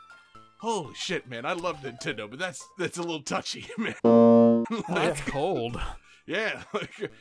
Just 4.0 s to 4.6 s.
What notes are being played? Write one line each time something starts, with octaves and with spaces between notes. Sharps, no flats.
A#2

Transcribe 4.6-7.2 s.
Oh, like, That's cold. yeah, like